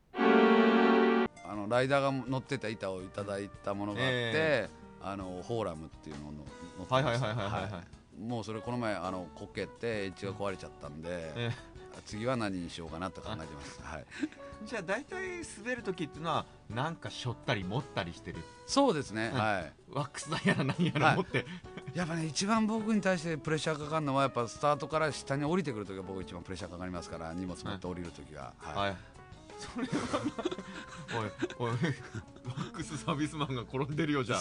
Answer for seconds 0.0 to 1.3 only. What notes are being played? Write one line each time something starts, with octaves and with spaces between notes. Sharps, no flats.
G3 A3 A#3 C#4 F#4 G4